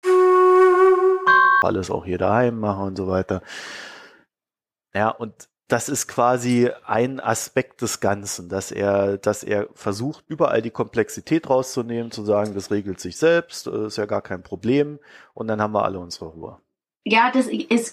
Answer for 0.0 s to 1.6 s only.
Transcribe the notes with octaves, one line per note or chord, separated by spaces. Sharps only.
F#4
C6 C#6 G6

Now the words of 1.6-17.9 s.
alles auch hier daheim machen und so weiter. Ja, und das ist quasi ein Aspekt des Ganzen, dass er, dass er versucht, überall die Komplexität rauszunehmen, zu sagen, das regelt sich selbst, das ist ja gar kein Problem und dann haben wir alle unsere Ruhe. Ja, das ist